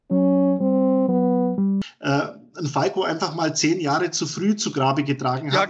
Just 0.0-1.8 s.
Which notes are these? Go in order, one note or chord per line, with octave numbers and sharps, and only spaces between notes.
F#3 C#4
G3 C4
F#3 B3
G3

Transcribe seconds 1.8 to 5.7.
äh, ein Falco einfach mal zehn Jahre zu früh zu Grabe getragen ja, hat.